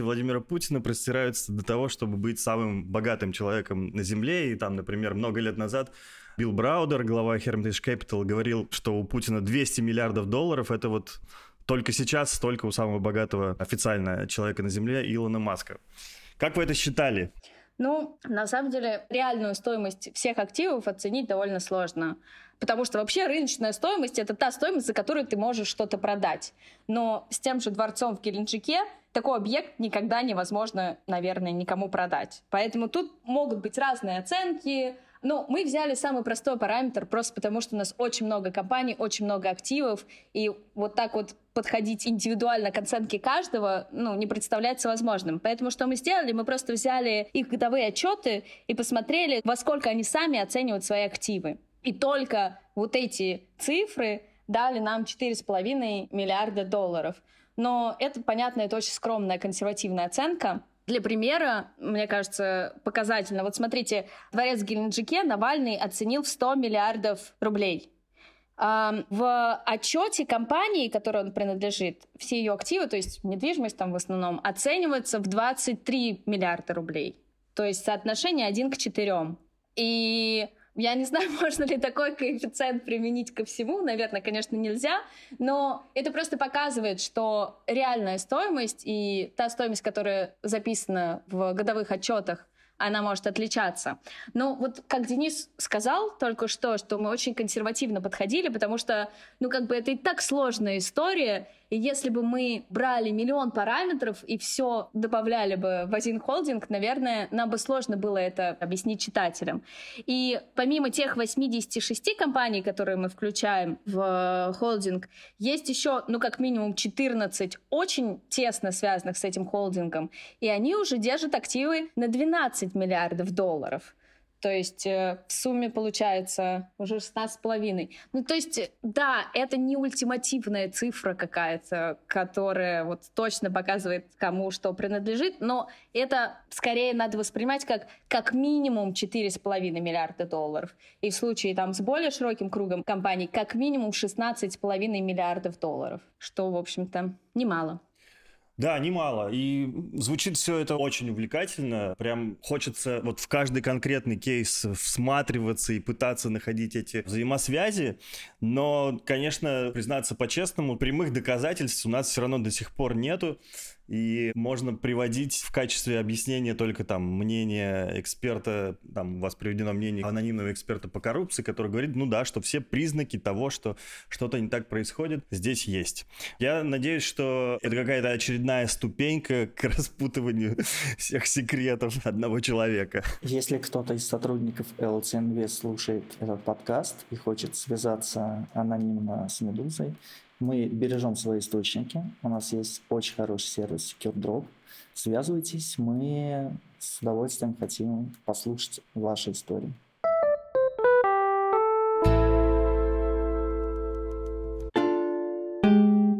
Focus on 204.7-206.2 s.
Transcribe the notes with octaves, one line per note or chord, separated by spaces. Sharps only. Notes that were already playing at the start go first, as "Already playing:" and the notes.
D4 F4 A4
G#3 G4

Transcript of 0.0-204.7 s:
Владимира Путина простираются до того, чтобы быть самым богатым человеком на Земле. И там, например, много лет назад Билл Браудер, глава Hermitage Capital, говорил, что у Путина 200 миллиардов долларов. Это вот только сейчас столько у самого богатого официально человека на Земле Илона Маска. Как вы это считали? Ну, на самом деле, реальную стоимость всех активов оценить довольно сложно. Потому что вообще рыночная стоимость— это та стоимость, за которую ты можешь что-то продать. Но с тем же дворцом в Геленджике такой объект никогда невозможно, наверное, никому продать. Поэтому тут могут быть разные оценки, ну, мы взяли самый простой параметр, просто потому что у нас очень много компаний, очень много активов, и вот так вот подходить индивидуально к оценке каждого, ну, не представляется возможным. Поэтому что мы сделали? Мы просто взяли их годовые отчеты и посмотрели, во сколько они сами оценивают свои активы. И только вот эти цифры дали нам 4,5 миллиарда долларов. Но это, понятно, это очень скромная консервативная оценка, для примера, мне кажется, показательно. Вот смотрите, дворец в Геленджике Навальный оценил в 100 миллиардов рублей. В отчете компании, которой он принадлежит, все ее активы, то есть недвижимость там в основном, оцениваются в 23 миллиарда рублей. То есть соотношение 1 к 4. И я не знаю, можно ли такой коэффициент применить ко всему. Наверное, конечно, нельзя. Но это просто показывает, что реальная стоимость и та стоимость, которая записана в годовых отчетах, она может отличаться. Но вот как Денис сказал только что, что мы очень консервативно подходили, потому что, ну, как бы это и так сложная история, и если бы мы брали миллион параметров и все добавляли бы в один холдинг, наверное, нам бы сложно было это объяснить читателям. И помимо тех 86 компаний, которые мы включаем в холдинг, есть еще, ну, как минимум 14 очень тесно связанных с этим холдингом, и они уже держат активы на 12 миллиардов долларов. То есть э, в сумме получается уже 16,5. Ну, то есть, да, это не ультимативная цифра какая-то, которая вот точно показывает, кому что принадлежит, но это скорее надо воспринимать как как минимум 4,5 миллиарда долларов. И в случае там с более широким кругом компаний как минимум 16,5 миллиардов долларов, что, в общем-то, немало. Да, немало. И звучит все это очень увлекательно. Прям хочется вот в каждый конкретный кейс всматриваться и пытаться находить эти взаимосвязи. Но, конечно, признаться по-честному, прямых доказательств у нас все равно до сих пор нету и можно приводить в качестве объяснения только там мнение эксперта, там у вас приведено мнение анонимного эксперта по коррупции, который говорит, ну да, что все признаки того, что что-то не так происходит, здесь есть. Я надеюсь, что это какая-то очередная ступенька к распутыванию всех секретов одного человека. Если кто-то из сотрудников LCNV слушает этот подкаст и хочет связаться анонимно с Медузой, Мы бережем свои источники. У нас есть очень хороший сервис SecureDrop. Связывайтесь, мы с удовольствием хотим послушать ваши истории.